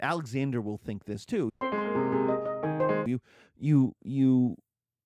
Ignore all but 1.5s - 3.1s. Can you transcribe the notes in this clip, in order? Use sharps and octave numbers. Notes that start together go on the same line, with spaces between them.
C4 C6
G#3
C6
A#3
C3 G#4
C3 G#4
D#5
D#5
D#3 G#5
C5
G#3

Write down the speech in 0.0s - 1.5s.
Alexander will think this too.